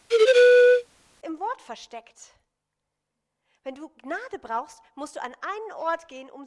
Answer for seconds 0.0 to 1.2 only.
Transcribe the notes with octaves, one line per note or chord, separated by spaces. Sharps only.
A#4
A4
C5
B4